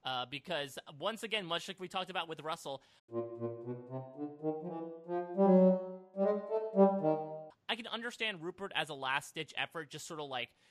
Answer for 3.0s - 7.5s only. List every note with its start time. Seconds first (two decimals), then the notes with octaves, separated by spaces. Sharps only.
3.11 A#2
3.38 A#2
3.63 B2
3.89 C3
4.16 D3
4.41 D#3
4.62 F3
4.67 E3
5.06 F3
5.37 G3
5.45 F#3
6.16 G3
6.23 G#3
6.49 A3
6.76 G3
7.01 D#3